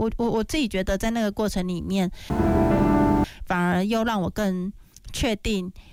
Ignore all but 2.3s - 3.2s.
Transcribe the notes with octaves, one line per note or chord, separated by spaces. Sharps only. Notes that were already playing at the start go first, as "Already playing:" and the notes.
Already playing: D2 D3 G3 F4
E1 E4
G3
D2 D4
D3